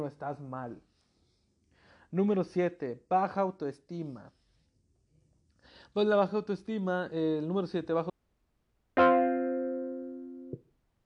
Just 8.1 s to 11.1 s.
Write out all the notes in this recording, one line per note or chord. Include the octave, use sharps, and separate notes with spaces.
C4 F4 C5